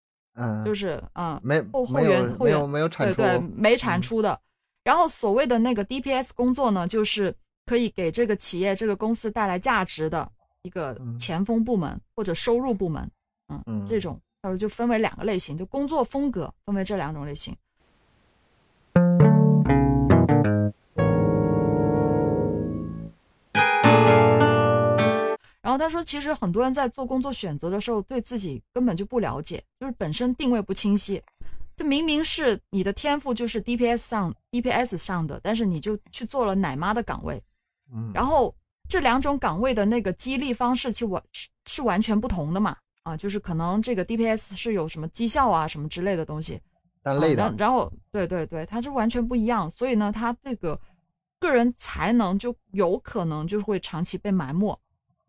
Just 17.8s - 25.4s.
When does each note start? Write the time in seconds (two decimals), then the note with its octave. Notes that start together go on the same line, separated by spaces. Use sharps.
18.96 F3
19.20 D3 F#3 A3
19.65 B1 C#3
20.10 F#2 B2 E3
20.29 A#2 D3
20.44 G#2
20.98 A1 E2 G#2 D3 A#4 C#5
23.55 G#4 A#4 B4 G5 G#5
23.83 A#2 A3 D4 G#4 A4 G#5
24.06 G2 E5 F5
24.40 D4
24.98 A3 G4 A4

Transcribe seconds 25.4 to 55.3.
然后他说，其实很多人在做工作选择的时候，对自己根本就不了解，就是本身定位不清晰，就明明是你的天赋就是 DPS 上 DPS 上的，但是你就去做了奶妈的岗位，嗯，然后。这两种岗位的那个激励方式，其实完是是完全不同的嘛？啊，就是可能这个 DPS 是有什么绩效啊什么之类的东西，但累的。然后，对对对，它是完全不一样，所以呢，他这个个人才能就有可能就会长期被埋没。